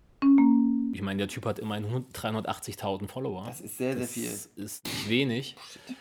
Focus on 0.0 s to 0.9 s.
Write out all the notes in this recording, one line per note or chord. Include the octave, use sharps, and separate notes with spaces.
C#4
A#3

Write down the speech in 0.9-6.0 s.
Ich meine, der Typ hat immerhin 380.000 Follower. Das ist sehr, sehr Das viel. ist nicht wenig.